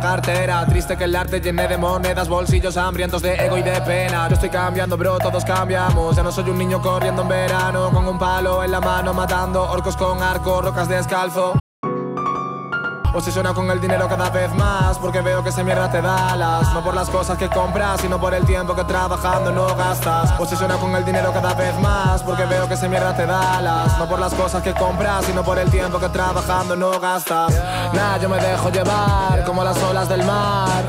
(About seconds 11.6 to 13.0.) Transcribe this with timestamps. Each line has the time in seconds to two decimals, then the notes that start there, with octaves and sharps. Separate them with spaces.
11.83 C#3 F#3 B3 C#6
12.17 D6
12.26 C#6
12.35 D6
12.72 F6
12.84 F6